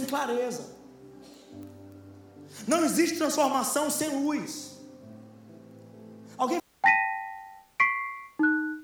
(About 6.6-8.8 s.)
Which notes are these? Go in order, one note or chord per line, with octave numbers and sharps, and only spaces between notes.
G5 A5 A#6 B6 D#7
C#6 B6 C7 D7
D#4 F#6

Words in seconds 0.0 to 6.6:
clareza. Não existe transformação sem luz. Alguém